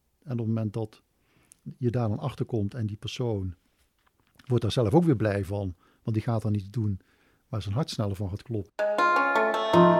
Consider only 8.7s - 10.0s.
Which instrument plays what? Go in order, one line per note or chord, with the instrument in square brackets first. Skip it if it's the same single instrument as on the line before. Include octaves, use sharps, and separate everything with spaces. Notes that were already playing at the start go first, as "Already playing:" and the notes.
[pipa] G#3
F4
C#4
A3
A3
[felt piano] F3 F4 [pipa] D#4